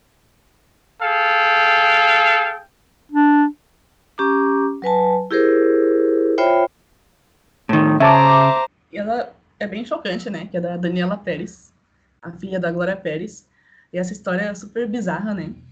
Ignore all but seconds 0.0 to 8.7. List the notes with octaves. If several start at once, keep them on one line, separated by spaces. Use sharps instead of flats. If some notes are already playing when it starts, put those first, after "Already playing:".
G#4 A4 F5 G5
D4
C#4 G4 A#5 D6
F#3 B4 G#5 A5
E4 G4 G#4 A#4 C5
F4 C5 C#5 E5 G5 B5
A2 D#3
C#3 C5 E5 A5 A#5 D6